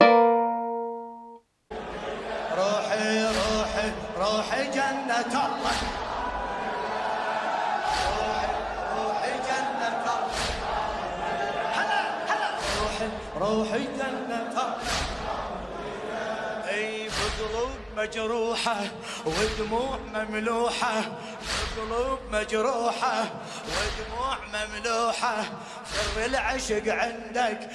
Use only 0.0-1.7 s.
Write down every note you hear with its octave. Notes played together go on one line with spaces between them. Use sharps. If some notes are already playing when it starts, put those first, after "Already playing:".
A#3 A#4 B4 D5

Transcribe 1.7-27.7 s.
روحي روحي روحي جنة الله. روحي روحي جنة الله. هلا هلا. روحي روحي جنة أي بقلوب مجروحة ودموع مملوحة. بقلوب مجروحة ودموع مملوحة سر العشق عندك